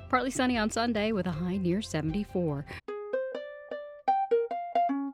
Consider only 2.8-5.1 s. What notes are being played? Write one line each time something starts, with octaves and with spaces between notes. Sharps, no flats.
G#4
C5
D5
D5
G5
A#4
F5
F5
C#4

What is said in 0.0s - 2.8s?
Partly sunny on Sunday with a high near 74.